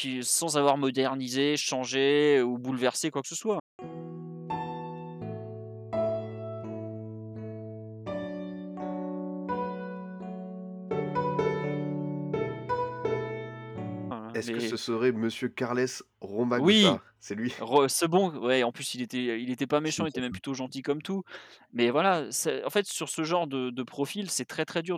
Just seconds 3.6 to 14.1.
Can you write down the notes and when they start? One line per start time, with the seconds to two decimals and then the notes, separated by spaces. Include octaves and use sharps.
3.79 E3 B3 F#4
4.50 E3 B3 F#4 A5
5.21 A2 A3 F#4
5.93 A2 A3 F#4 E5
6.64 A2 A3 E4
7.35 A2 A3 E4
8.06 F#3 D4 F#4 D5
8.77 F#3 D4 F#4
9.49 F#3 A3 F#4 B4
10.21 F#3 A3 F#4
10.91 D3 F#3 D4 F#4 A4
11.15 B4
11.39 A4
11.62 D3 F#3 D4 F#4
12.33 B2 A3 E4 A4
12.69 B4
13.04 B2 A3 E4 A4
13.75 A2 F#3 D4 F#4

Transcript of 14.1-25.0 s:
hein. Est-ce Mais- que ce serait Monsieur Carles Romaguta Oui. C'est lui. Re- ce bon, ouais, en plus il était, il était pas méchant, il était même plutôt gentil comme tout. Mais voilà, c'est- en fait sur ce genre de, de profil, c'est très très dur